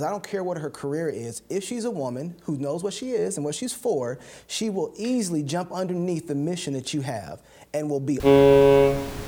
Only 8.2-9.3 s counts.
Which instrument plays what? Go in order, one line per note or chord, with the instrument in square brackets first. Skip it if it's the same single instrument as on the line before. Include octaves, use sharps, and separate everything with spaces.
[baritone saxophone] C#3